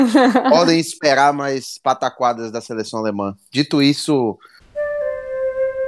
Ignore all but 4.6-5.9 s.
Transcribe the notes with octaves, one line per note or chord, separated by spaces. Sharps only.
D5
D5
C5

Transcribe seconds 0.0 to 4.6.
podem esperar mais pataquadas da seleção alemã. Dito isso,